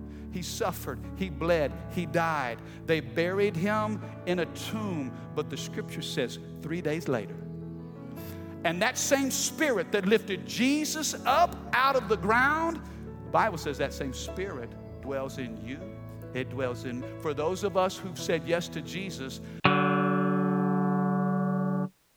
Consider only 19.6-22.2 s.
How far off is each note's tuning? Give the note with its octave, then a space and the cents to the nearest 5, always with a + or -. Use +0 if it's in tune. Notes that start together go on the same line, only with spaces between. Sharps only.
D3 -20 F#3 +30